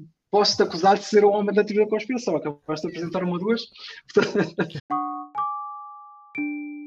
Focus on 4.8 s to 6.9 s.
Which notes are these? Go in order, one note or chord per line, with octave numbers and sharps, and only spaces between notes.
D4 F#5 C#6 D#6
G#5 D6
D4 D7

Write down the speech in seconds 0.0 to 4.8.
posso-te acusar de ser o homem da teoria da conspiração, acabaste de apresentar uma ou duas, portanto,